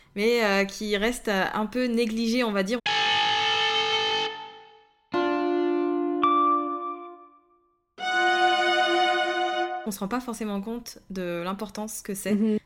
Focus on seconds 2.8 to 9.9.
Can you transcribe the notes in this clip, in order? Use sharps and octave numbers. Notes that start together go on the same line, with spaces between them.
A4 G#5
D4 F4
D6
F4 D#5 F#5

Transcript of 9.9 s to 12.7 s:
On se rend pas forcément compte de l'importance que c'est mhm.